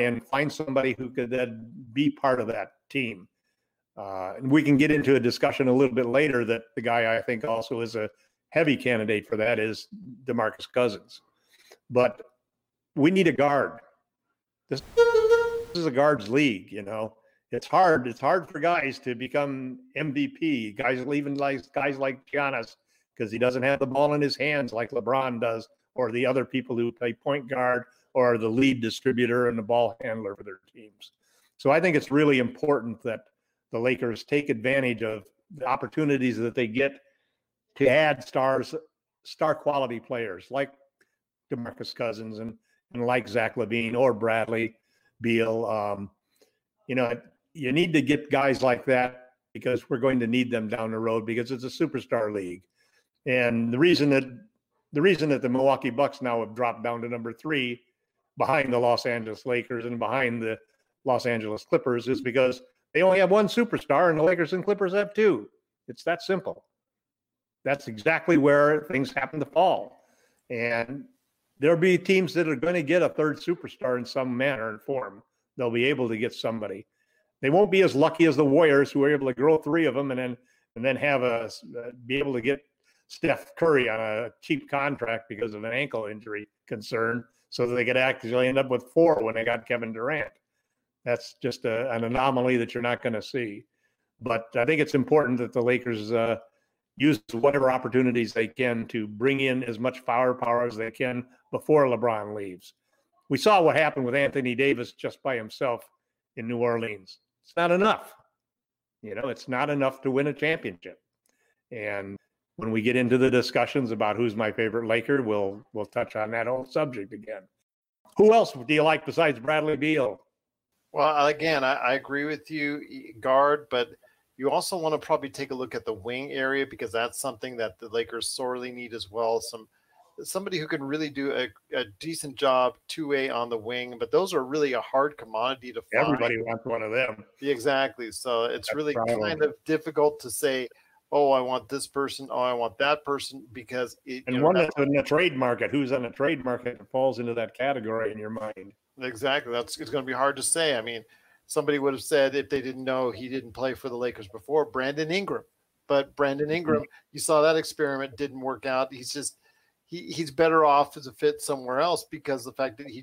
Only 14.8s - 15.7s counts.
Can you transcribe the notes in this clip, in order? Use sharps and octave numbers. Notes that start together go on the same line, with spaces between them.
A#4
A4
A#4